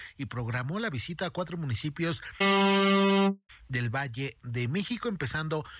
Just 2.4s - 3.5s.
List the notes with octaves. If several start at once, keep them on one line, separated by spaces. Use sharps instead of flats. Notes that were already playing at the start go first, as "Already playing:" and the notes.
Already playing: G3